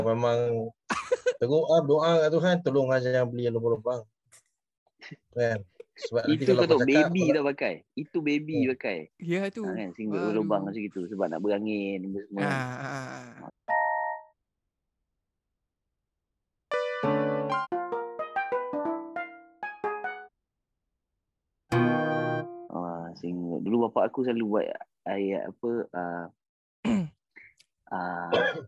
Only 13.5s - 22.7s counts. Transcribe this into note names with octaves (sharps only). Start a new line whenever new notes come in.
D#5 F5 A5 A#5 A#6
B4 D5
D3 A3 C#4
G5 C6 F6
F4
A#4
D#5
G5
B4
D4
E4
F5
G#5
G#4
F#5
B2 D#3 F4 G5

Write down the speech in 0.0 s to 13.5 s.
memang teruk ah doa kat Tuhan tolong lah jangan beli yang lubang-lubang. Kan? Sebab nanti itu kalau kau tahu cakap baby tak pakai itu baby Hmm. pakai Ya tu. ha, kan singlet Baru. lubang macam gitu sebab nak berangin benda semua Ah, kan. ah, ah.